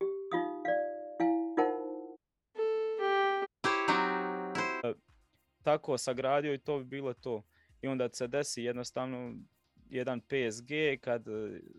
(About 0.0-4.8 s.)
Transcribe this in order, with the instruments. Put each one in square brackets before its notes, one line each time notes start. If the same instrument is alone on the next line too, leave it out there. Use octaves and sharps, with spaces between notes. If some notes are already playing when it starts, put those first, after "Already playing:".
[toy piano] G4
D#4 F4 F5 D#6
D5 F5
E4 F5 G#5
D#4 F4 A#4 C5 F#5 A5
[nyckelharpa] A4
G4
[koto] E4 G4 C5 C#5
F#3 C4 D#4 F#4 G4
E4 C5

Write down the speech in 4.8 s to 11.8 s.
tako sagradio i to bi bilo to. I onda se desi jednostavno jedan PSG kad